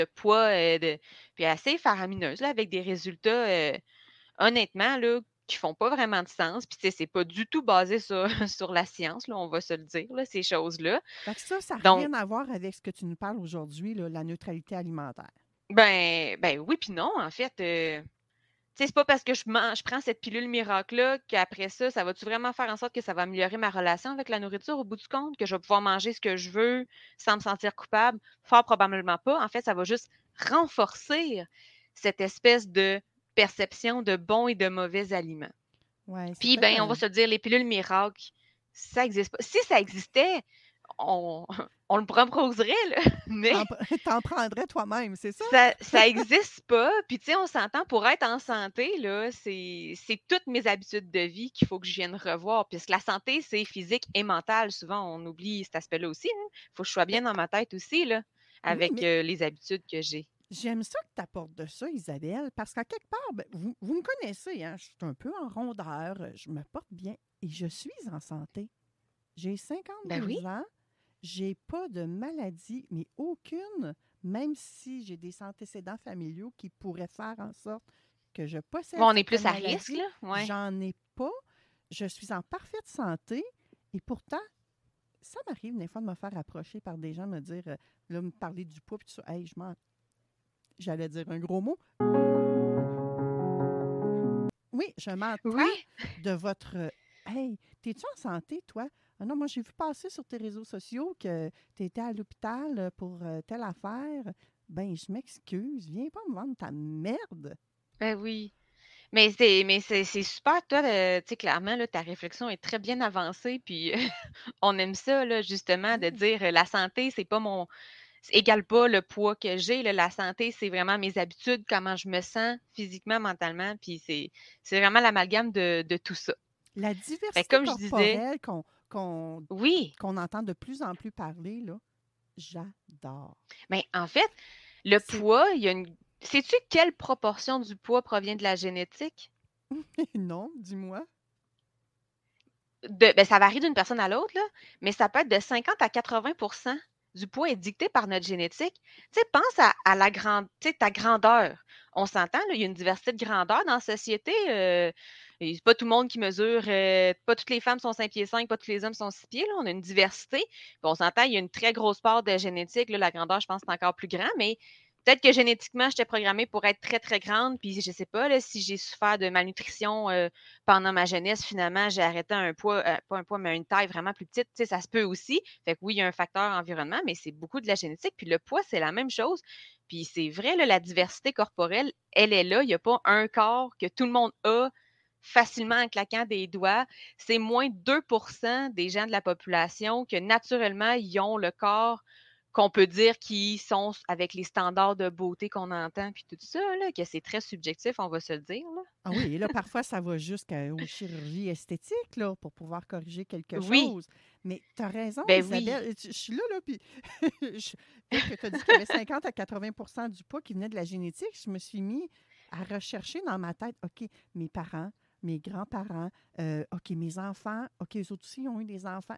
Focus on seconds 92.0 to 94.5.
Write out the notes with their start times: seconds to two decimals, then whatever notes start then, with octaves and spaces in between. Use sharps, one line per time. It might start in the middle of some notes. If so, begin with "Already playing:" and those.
Already playing: B2 G#3 G#4
92.14 C#4
92.35 C#4
92.56 B2
92.77 C#3
92.97 C#4
93.18 C#3
93.39 F#3
93.60 C#3
93.81 C#3
94.02 G#3
94.23 B2